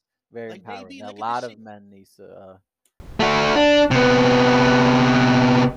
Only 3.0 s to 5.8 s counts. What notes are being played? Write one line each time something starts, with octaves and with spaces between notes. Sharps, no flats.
A3 F#4
D4
C3 B3